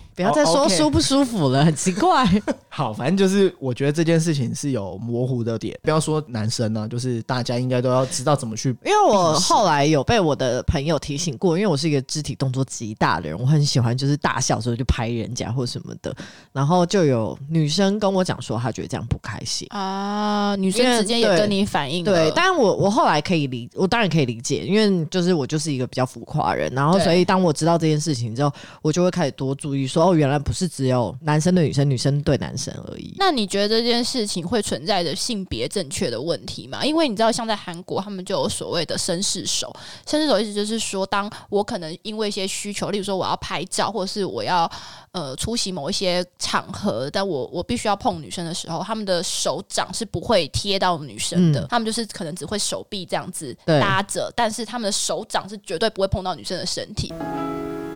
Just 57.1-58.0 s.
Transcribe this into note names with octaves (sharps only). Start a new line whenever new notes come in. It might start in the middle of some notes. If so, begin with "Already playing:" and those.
Already playing: E3
C#3 G#4
F#4
E4